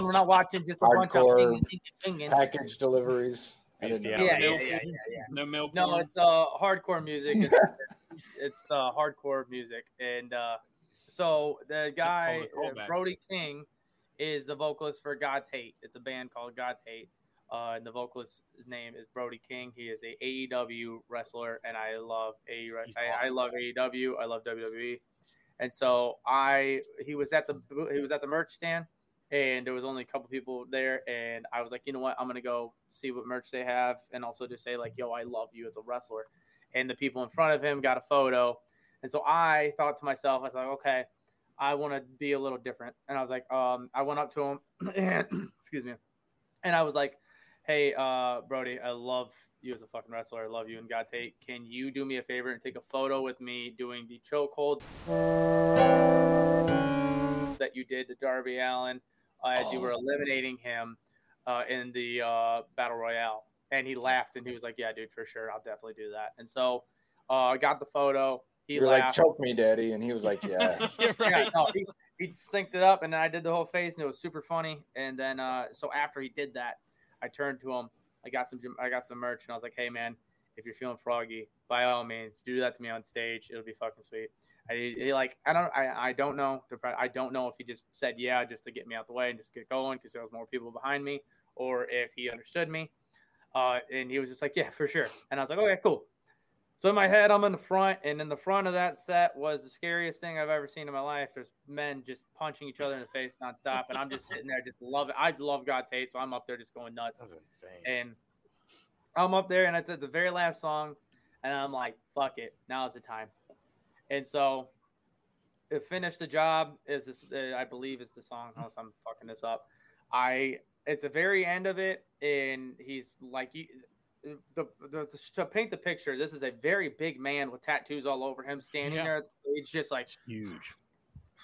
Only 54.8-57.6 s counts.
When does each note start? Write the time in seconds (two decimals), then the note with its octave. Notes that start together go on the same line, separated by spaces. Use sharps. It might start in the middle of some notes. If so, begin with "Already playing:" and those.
55.08 E3 D5
55.76 C4 D4 C#5
56.68 D3 C#4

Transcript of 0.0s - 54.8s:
We're not watching just a bunch of Hardcore singing, singing, singing. Package deliveries. I didn't know. Yeah, Yeah, yeah, yeah, yeah. No milk. No, porn? it's uh hardcore music. It's, it's uh hardcore music, and uh, so the guy uh. Brody King is the vocalist for God's Hate. It's a band called God's Hate. Uh, and the vocalist's name is Brody King. He is a AEW wrestler, and I love a He's I, I love AEW. I love WWE, and so I he was at the he was at the merch stand, and there was only a couple people there, and I was like, you know what, I'm gonna go see what merch they have, and also just say like, yo, I love you as a wrestler, and the people in front of him got a photo, and so I thought to myself, I was like, okay, I want to be a little different, and I was like, um, I went up to him, and excuse me, and I was like, hey, uh, Brody, I love you as a fucking wrestler. I love you and God's hate. Can you do me a favor and take a photo with me doing the chokehold